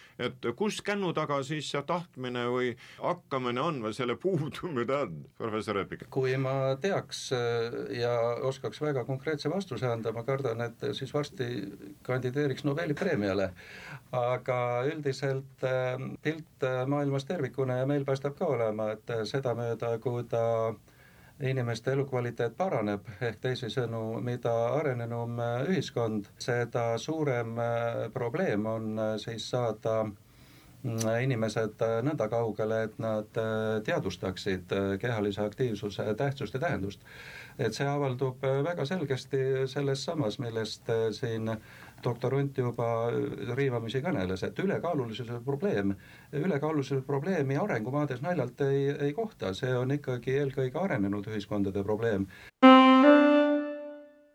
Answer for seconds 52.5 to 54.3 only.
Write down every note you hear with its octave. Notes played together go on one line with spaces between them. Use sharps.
C4
D4